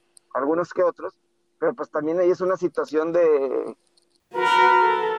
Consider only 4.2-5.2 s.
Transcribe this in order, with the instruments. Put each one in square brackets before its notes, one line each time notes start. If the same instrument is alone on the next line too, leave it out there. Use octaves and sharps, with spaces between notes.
[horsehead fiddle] F#4 B4 [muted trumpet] A#4
[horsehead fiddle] A4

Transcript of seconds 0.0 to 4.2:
algunos que otros, pero pues también ahí es una situación de...